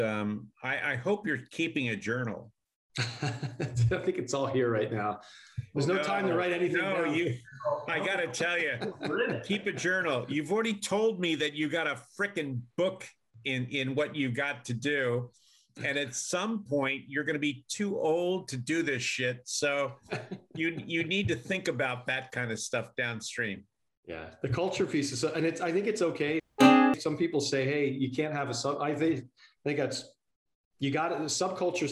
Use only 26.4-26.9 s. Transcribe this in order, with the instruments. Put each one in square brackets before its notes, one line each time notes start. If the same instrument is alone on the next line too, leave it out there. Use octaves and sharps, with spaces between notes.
[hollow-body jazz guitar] C4 D4 [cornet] G#4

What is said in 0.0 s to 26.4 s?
um, I, I hope you're keeping a journal I think it's all here right now. There's no, no time to write anything. No, down. you. I got to tell you, keep a journal. You've already told me that you got a freaking book in in what you got to do, and at some point you're going to be too old to do this shit. So you you need to think about that kind of stuff downstream. Yeah, the culture piece is, and it's. I think it's okay.